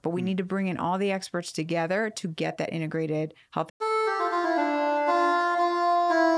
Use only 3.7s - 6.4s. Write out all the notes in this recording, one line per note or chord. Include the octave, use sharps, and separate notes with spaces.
A4
G4
F4
F4
E4
D4
F4
F4
E4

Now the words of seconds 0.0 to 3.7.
But we need to bring in all the experts together to get that integrated health